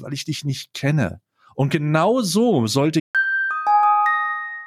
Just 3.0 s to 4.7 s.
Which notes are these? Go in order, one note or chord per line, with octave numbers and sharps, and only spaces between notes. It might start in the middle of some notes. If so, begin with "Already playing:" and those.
G6
D#6
G#5
D#6
A#6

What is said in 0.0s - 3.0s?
weil ich dich nicht kenne. Und genau so sollte